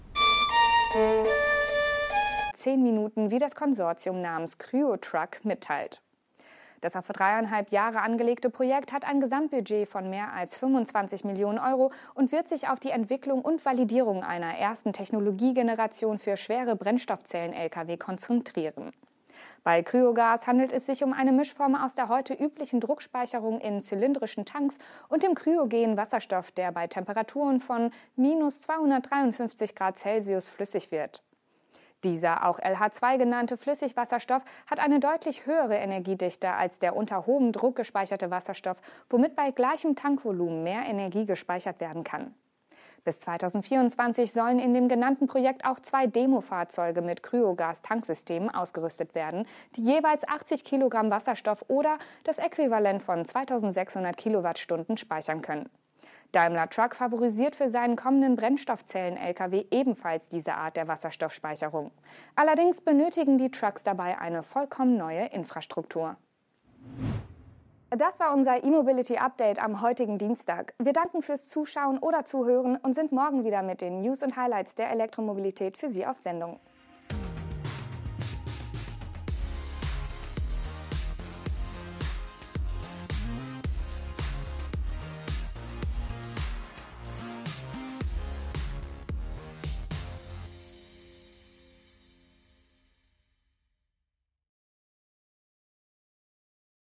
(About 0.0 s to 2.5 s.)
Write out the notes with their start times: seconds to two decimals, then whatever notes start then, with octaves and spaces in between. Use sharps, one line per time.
0.18 D6
0.52 A#5
0.94 A3
1.27 D5
1.72 D5
2.13 G#5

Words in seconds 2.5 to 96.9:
10 Minuten, wie das Konsortium namens CryoTruck mitteilt. Das auf dreieinhalb Jahre angelegte Projekt hat ein Gesamtbudget von mehr als 25 Millionen Euro und wird sich auf die Entwicklung und Validierung einer ersten Technologiegeneration für schwere Brennstoffzellen-Lkw konzentrieren. Bei Kryogas handelt es sich um eine Mischform aus der heute üblichen Druckspeicherung in zylindrischen Tanks und dem kryogenen Wasserstoff, der bei Temperaturen von minus 253 Grad Celsius flüssig wird. Dieser auch LH2 genannte Flüssigwasserstoff hat eine deutlich höhere Energiedichte als der unter hohem Druck gespeicherte Wasserstoff, womit bei gleichem Tankvolumen mehr Energie gespeichert werden kann. Bis 2024 sollen in dem genannten Projekt auch zwei Demo-Fahrzeuge mit Kryogas-Tanksystemen ausgerüstet werden, die jeweils 80 Kilogramm Wasserstoff oder das Äquivalent von 2600 Kilowattstunden speichern können. Daimler Truck favorisiert für seinen kommenden Brennstoffzellen-Lkw ebenfalls diese Art der Wasserstoffspeicherung. Allerdings benötigen die Trucks dabei eine vollkommen neue Infrastruktur. Das war unser E-Mobility Update am heutigen Dienstag. Wir danken fürs Zuschauen oder Zuhören und sind morgen wieder mit den News und Highlights der Elektromobilität für Sie auf Sendung.